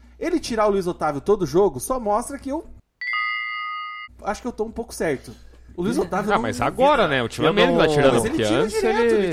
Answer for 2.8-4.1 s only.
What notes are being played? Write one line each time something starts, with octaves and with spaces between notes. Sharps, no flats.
B6
C7
D#6
C7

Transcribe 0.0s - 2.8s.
Ele tirar o Luiz Otávio todo jogo só mostra que eu